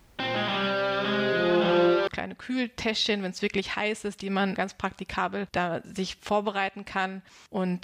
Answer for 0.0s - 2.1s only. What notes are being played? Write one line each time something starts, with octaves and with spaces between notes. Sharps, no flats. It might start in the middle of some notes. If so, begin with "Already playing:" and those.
A#2 C4
G#3
C3 G3
G#3
F3
F3 G3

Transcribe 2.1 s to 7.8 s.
kleine Kühltäschchen, wenn es wirklich heiß ist, die man ganz praktikabel da sich vorbereiten kann. Und